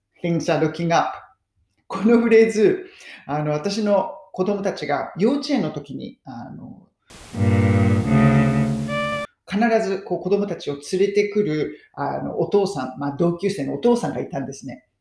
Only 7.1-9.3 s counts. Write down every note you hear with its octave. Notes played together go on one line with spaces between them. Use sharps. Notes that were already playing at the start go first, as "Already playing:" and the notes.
G2 A#2
D2 C#3
D5